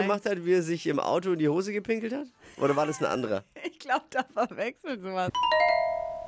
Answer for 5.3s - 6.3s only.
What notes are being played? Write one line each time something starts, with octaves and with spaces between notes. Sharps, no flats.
B5
A#5
D#5
F5
E5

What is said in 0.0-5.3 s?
gemacht hat, wie er sich im Auto in die Hose gepinkelt hat? Oder war das ein anderer? Ich glaube, da verwechselt sowas.